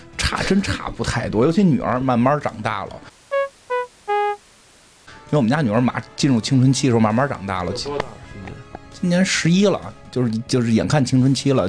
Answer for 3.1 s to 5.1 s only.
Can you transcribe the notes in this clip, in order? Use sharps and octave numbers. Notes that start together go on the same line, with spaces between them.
C#5
B4
G#4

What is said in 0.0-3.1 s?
差真差不太多，尤其女儿慢慢长大了，